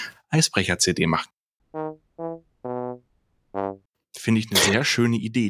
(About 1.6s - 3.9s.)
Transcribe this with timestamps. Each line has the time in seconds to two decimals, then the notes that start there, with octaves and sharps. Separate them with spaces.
1.74 D#3
2.19 E3
2.64 B2
3.55 G2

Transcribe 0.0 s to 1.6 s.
Eisbrecher-CD macht.